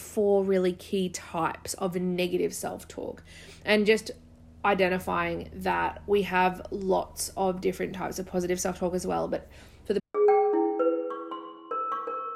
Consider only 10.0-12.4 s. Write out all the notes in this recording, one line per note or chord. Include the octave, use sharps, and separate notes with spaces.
G#4
G5
E4
B4
C#6
C6
A#4
C#6
A#4